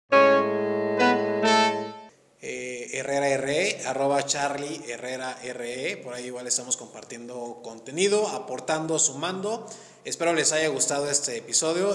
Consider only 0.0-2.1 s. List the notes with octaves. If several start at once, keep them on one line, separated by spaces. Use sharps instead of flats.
A2 G#3 C#4 C#5
B3 B4
A3 A4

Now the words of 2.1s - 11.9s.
eh, Herrera RE, arroba Charlie Herrera RE, por ahí igual estamos compartiendo contenido, aportando, sumando Espero les haya gustado este episodio.